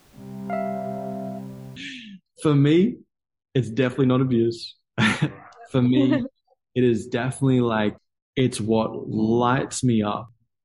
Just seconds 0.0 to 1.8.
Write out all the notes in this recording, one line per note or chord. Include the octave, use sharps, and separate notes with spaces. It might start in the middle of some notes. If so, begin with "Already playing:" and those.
C3 G3
E5 F5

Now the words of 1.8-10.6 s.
for me, it's definitely not abuse. for me, it is definitely like it's what lights me up